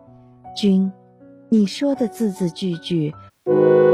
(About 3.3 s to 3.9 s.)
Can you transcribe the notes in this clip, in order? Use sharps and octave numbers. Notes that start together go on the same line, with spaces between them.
G#2 D#3 G#3 F#4 B4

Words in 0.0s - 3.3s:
君，你说的字字句句